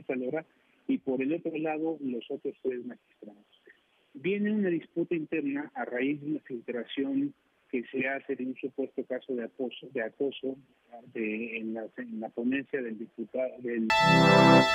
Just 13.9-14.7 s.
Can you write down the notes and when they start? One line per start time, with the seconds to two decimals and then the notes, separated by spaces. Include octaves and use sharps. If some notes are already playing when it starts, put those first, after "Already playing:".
Already playing: E5 A5
14.00 C3 E3 G3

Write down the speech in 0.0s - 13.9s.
Talora, y por el otro lado los otros tres magistrados. Viene una disputa interna a raíz de una filtración que se hace de un supuesto caso de acoso, de acoso en, la, en ponencia del diputado, del